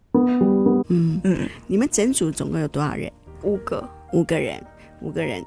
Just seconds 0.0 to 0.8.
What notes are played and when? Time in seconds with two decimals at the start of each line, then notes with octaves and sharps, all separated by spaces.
0.14 B3
0.41 G3
0.66 B3